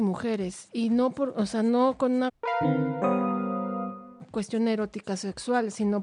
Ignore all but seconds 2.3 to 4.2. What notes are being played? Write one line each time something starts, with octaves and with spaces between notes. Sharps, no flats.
A#4 B4 F5
D3 D#3 C4
G3 B3 C5 C#5 D#6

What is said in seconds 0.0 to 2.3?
mujeres y no por, o sea, no con una